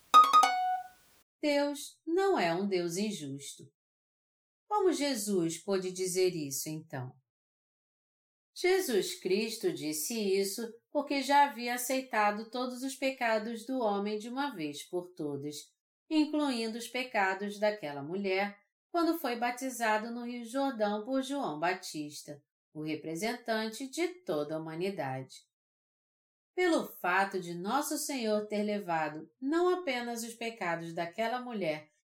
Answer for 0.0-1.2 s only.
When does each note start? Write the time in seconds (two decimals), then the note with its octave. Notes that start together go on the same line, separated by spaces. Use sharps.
0.14 D#6
0.24 C#6
0.33 D#6
0.43 F#5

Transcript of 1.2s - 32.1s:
Deus não é um Deus injusto. Como Jesus pôde dizer isso então? Jesus Cristo disse isso porque já havia aceitado todos os pecados do homem de uma vez por todas, incluindo os pecados daquela mulher quando foi batizado no Rio Jordão por João Batista o representante de toda a humanidade. Pelo fato de Nosso Senhor ter levado não apenas os pecados daquela mulher